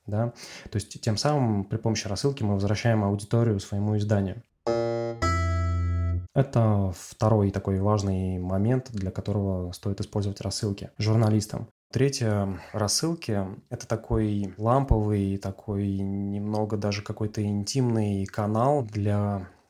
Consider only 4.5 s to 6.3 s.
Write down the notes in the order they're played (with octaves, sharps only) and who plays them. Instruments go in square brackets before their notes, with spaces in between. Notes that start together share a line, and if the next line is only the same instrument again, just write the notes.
[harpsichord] A#2
[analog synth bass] F2 [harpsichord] E4 E5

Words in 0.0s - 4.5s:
Да? То есть тем самым при помощи рассылки мы возвращаем аудиторию своему изданию.